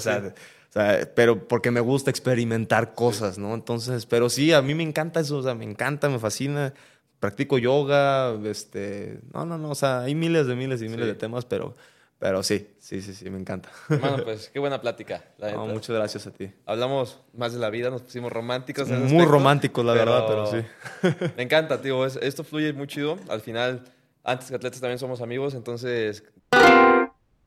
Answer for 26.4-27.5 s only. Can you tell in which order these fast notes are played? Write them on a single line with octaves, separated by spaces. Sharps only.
B3 G4 A#4 F4 C4